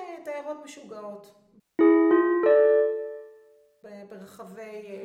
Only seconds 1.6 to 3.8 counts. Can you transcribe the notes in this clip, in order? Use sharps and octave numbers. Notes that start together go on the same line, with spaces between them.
E4 G#4
F4
A4 D5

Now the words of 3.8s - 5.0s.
ברחבי